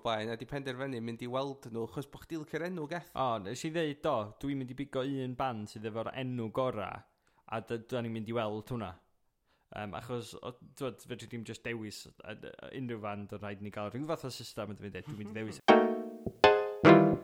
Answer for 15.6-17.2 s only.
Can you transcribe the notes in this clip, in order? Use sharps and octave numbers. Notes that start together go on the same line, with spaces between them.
A3 A#3 D#4 F#4 G5
G#4 C5 D#5 F#5 G#5 A5
D#3 E3 G3 E4 F4